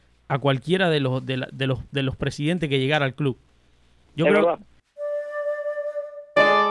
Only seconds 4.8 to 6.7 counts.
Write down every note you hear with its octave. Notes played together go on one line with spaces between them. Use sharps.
D5
G#3 A4 D5